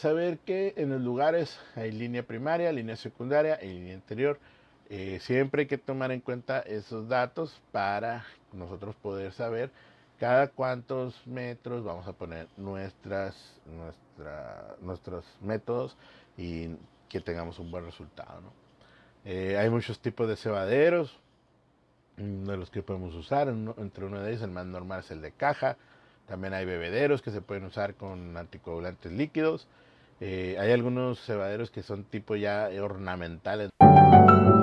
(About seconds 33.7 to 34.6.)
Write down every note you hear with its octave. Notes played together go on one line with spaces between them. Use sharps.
F#2 D3 G3 G5
G5
G2 F#3 A3 F#5
E6
A2 G3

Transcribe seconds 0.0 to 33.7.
saber que en los lugares hay línea primaria, línea secundaria y línea interior. Eh, siempre hay que tomar en cuenta esos datos para nosotros poder saber cada cuántos metros vamos a poner nuestras, nuestra, nuestros métodos y que tengamos un buen resultado. Eh, hay muchos tipos de cebaderos de los que podemos usar. Entre uno de ellos, el más normal es el de caja. También hay bebederos que se pueden usar con anticoagulantes líquidos. Eh, hay algunos cebaderos que son tipo ya ornamentales,